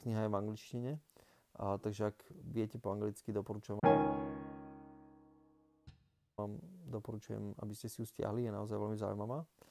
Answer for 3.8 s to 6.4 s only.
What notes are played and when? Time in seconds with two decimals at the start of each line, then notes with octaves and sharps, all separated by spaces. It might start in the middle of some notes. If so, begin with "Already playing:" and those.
3.83 C#2 D#3 C#4 G#5